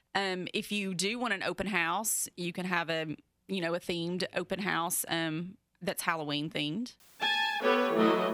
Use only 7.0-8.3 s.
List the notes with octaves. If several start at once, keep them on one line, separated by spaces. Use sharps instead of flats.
G#5 A5
B3 G4 A4 B4 C#5
E3 F#3 A3 E4 D#5